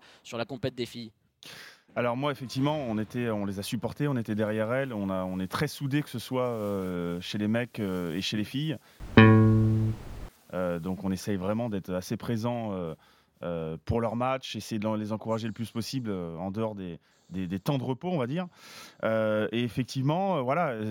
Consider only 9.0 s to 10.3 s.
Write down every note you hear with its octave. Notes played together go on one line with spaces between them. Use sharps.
A2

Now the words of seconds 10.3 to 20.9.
donc on essaye vraiment d'être assez présent euh, pour leur match, essayer de les encourager le plus possible euh, en dehors des, temps de repos, on va dire. Euh, et effectivement, voilà,